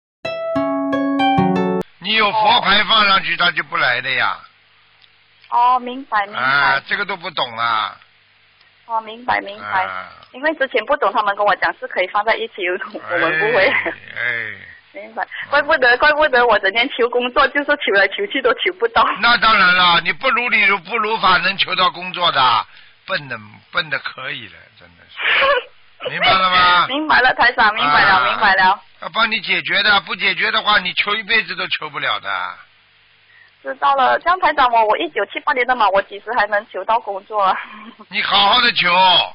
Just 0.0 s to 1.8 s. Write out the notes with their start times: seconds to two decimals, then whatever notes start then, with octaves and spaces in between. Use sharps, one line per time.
0.25 E5
0.55 C#4
0.92 C#5
1.19 G5
1.37 F#3
1.56 A4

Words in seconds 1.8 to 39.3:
你有佛牌放上去，他就不来的呀，哦，明白明白。啊，这个都不懂啊，哦，明白明白。啊，因为之前不懂，他们跟我讲是可以放在一起，我们不会。哎，哎明白，怪不得，怪不得我整天求工作，就是求来求去都求不到。那当然了，你不如理如不如法能求到工作的，笨的笨的可以了，真的是，明白了吗？明白了，台长，明白了，啊明白了，要帮你解决的，不解决的话，你求一辈子都求不了的。知道了。江台长，我我一九七八年的嘛，我几时还能求到工作啊？你好好的求，